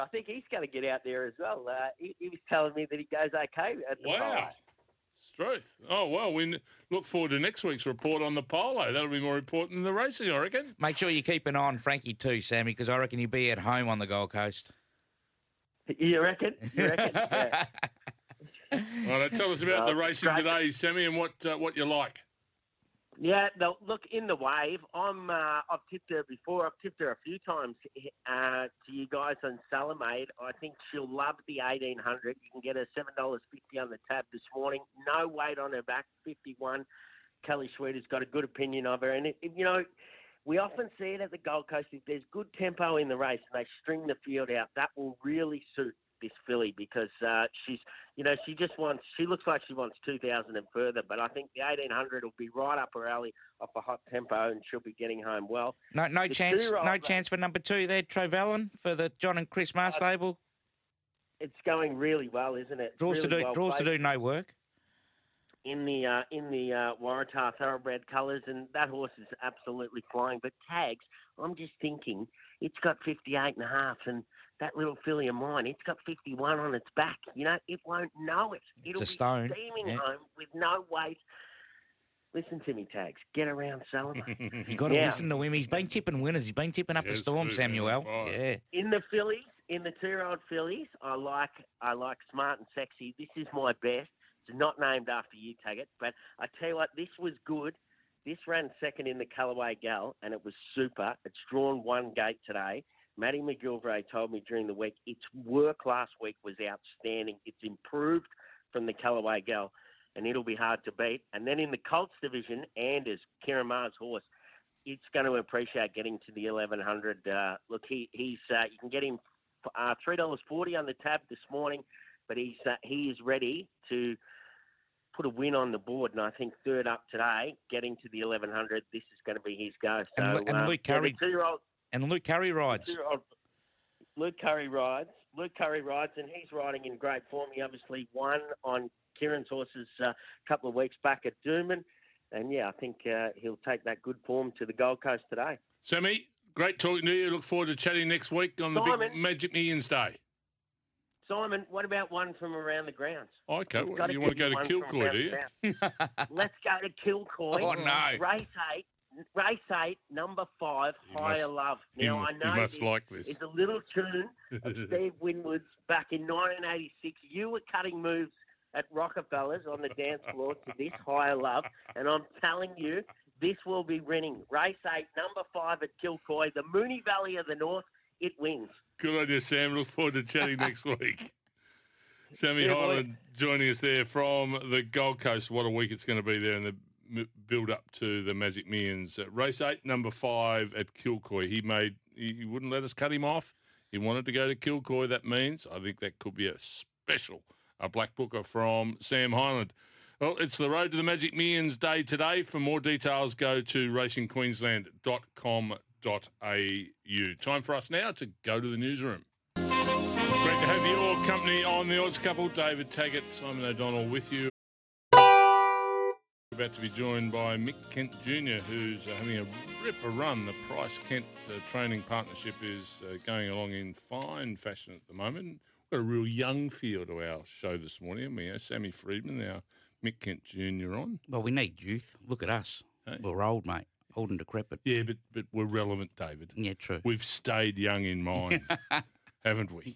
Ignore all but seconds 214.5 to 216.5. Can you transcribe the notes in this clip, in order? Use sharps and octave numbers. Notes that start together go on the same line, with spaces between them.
G4 B4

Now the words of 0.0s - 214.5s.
I think he's going to get out there as well. Uh, he, he was telling me that he goes okay at the polo. Wow. Struth. Oh, well, we look forward to next week's report on the polo. That'll be more important than the racing, I reckon. Make sure you keep an eye on Frankie too, Sammy, because I reckon he'll be at home on the Gold Coast. You reckon? You reckon? yeah. All right, tell us about Well, the racing great. today, Sammy, and what uh, what you like. Yeah, no, look in the wave. I'm. Uh, I've tipped her before. I've tipped her a few times uh, to you guys on Salamade. I think she'll love the 1800. You can get her seven dollars fifty on the tab this morning. No weight on her back, 51. Kelly Sweet has got a good opinion of her, and it, you know. We often see it at the Gold Coast. If there's good tempo in the race and they string the field out, that will really suit this filly because uh, she's, you know, she just wants. She looks like she wants 2,000 and further, but I think the 1800 will be right up her alley off a hot tempo, and she'll be getting home well. No, no The chance, no race- chance for number two there, Trovellin for the John and Chris Mars Uh, stable. It's going really well, isn't it? Draws really to do, well draws to do no work. In the uh, in the uh, Waratah thoroughbred colours, and that horse is absolutely flying. But tags, I'm just thinking, it's got 58 and a half, and that little filly of mine, it's got 51 on its back. You know, it won't know it. It'll a be stone, steaming yeah. home with no weight. Listen to me, tags. Get around Salama. You got to Yeah. listen to him. He's been tipping winners. He's been tipping up Yeah, the storm, true, Samuel. Fine. Yeah. in the fillies, in the two-year-old fillies, I like I like smart and sexy. This is my best. It's not named after you, Taggart, but I tell you what, this was good. This ran second in the Callaway Gal, and it was super. It's drawn one gate today. Matty McGillivray told me during the week its work last week was outstanding. It's improved from the Callaway Gal, and it'll be hard to beat. And then in the Colts division, Anders, Kieran Maher's horse, it's going to appreciate getting to the 1100. Uh, look, he, he's uh, you can get him uh, three dollars forty on the tab this morning, but he's uh, he is ready to put a win on the board, and I think third up today, getting to the 1100. This is going to be his go. So, And and uh, Luke Currie- two-year-old And Luke Currie rides. two-year-old Luke Currie rides. Luke Currie rides, and he's riding in great form. He obviously won on Kieran's horses uh, a couple of weeks back at Doomben. And yeah, I think uh, he'll take that good form to the Gold Coast today. Sammy, great talking to you. Look forward to chatting next week on the big Magic Millions Day. Simon, what about one from around the grounds? Okay, We've well, you want to go to one Kilcoy, do you? Let's go to Kilcoy. Oh, no. Race eight, race eight, number five, You Higher must- Love. You, Now I you know must this like this. is a little tune of Steve Winwood's back in 1986. You were cutting moves at Rockefellers on the dance floor to this Higher Love, and I'm telling you, this will be winning. Race eight, number five at Kilcoy, the Moonee Valley of the North. It wins. Good on you, Sam. Look forward to chatting next week. Sammy Yeah. Highland joining us there from the Gold Coast. What a week it's going to be there in the build up to the Magic Millions. Uh, race eight, number five at Kilcoy. He made, he he wouldn't let us cut him off. He wanted to go to Kilcoy. That means I think that could be a special, a black booker from Sam Highland. Well, it's the road to the Magic Millions day today. For more details, go to racingqueensland.com.au. Time for us now to go to the newsroom. Great to have your company on the odds couple. David Taggart, Simon O'Donnell with you.